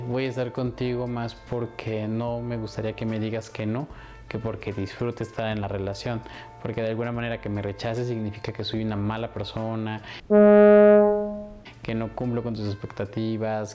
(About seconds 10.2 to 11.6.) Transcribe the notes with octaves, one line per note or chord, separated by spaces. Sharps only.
G#3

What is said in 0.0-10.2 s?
voy a estar contigo más porque no me gustaría que me digas que no, que porque disfrute estar en la relación. Porque de alguna manera que me rechace significa que soy una mala persona,